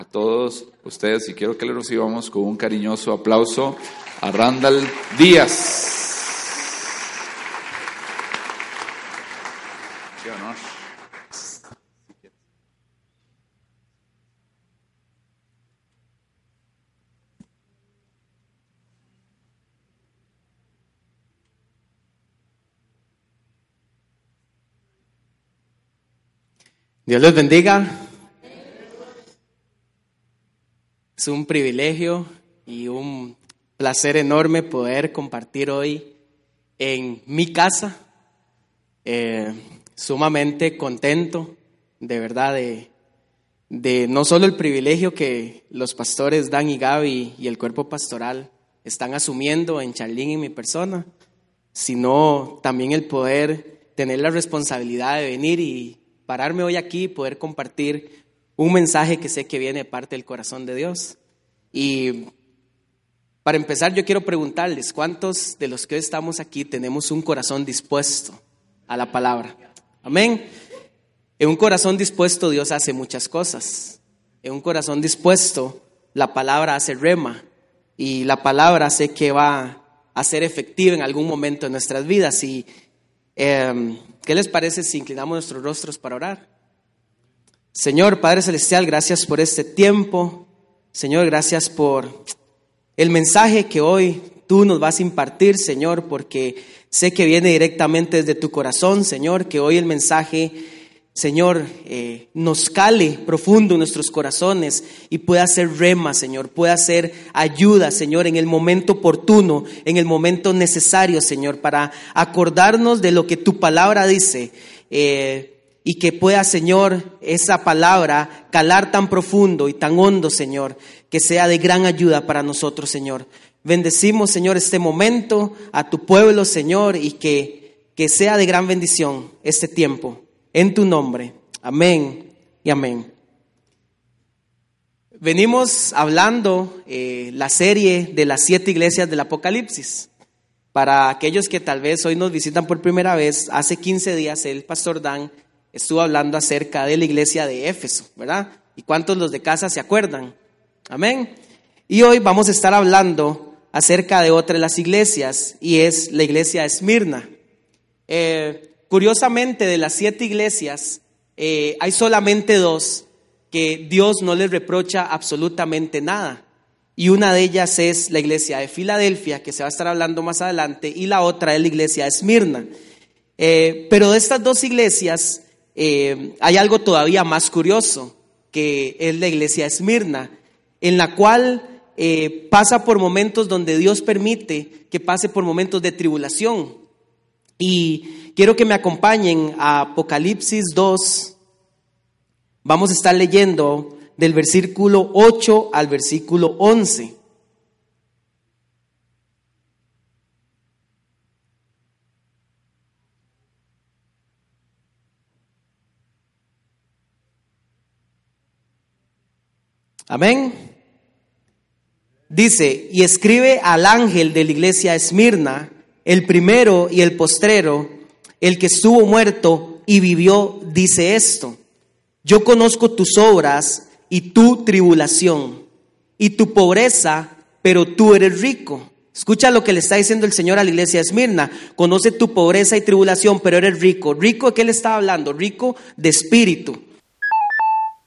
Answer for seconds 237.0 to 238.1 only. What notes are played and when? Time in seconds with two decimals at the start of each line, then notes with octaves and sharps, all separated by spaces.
237.22 G#6
237.31 A5
237.41 G#5
237.50 A6
237.59 A5